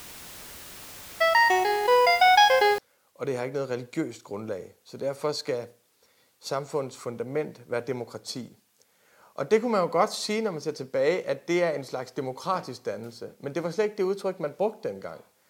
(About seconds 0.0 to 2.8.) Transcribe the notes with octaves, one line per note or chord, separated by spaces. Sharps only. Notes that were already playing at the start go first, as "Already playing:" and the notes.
E5
A#5
F#4
G#4
B4
F5
F#5
G#5
C5
G#4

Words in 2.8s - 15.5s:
og det har ikke noget religiøst grundlag. Så derfor skal samfundets fundament være demokrati. Og det kunne man jo godt sige, når man ser tilbage, at det er en slags demokratisk dannelse. Men det var slet ikke det udtryk, man brugte dengang.